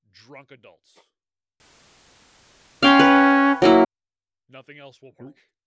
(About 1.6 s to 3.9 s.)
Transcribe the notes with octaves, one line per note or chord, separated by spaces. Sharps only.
C#4 F5 G5 C6
B4
F#3 A#3 E4